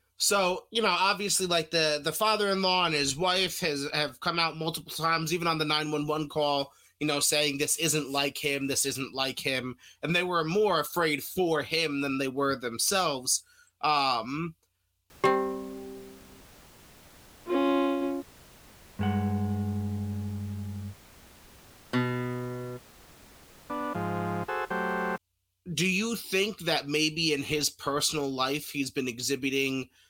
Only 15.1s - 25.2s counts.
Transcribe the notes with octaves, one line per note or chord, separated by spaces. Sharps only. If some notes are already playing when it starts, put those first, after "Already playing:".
G3 C4 G4
C#4 F4
G2 G#3 F#5
B2
B3 D4
G#2 F3
F#4 G#4 A4 C5 E6
F#3 A3 G4 C5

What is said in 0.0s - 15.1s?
so? You know, obviously, like the the father in law and his wife has have come out multiple times, even on the nine one one call. You know, saying this isn't like him, this isn't like him, and they were more afraid for him than they were themselves. Um,